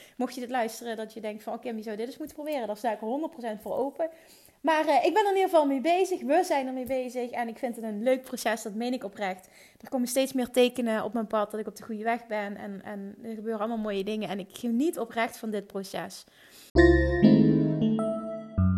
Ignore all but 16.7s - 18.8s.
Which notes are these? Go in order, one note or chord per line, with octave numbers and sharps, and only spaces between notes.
C#2 E4 F4 C5 A6 A#6
D#3 G#3 A3 C4 D#4 E4
A3
E5
F#2